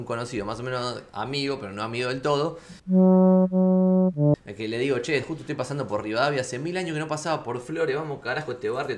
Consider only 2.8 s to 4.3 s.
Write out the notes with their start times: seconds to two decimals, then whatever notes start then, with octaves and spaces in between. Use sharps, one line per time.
2.87 F#3
3.51 F#3
4.15 D3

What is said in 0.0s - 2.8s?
conocido, más o menos amigo, pero no amigo del todo,